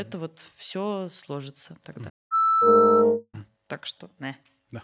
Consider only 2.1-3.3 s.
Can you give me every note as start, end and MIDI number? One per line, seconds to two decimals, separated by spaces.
2.32 3.00 88
2.63 3.13 44
2.63 3.13 57
2.63 3.13 70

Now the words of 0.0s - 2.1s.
это вот все сложится тогда.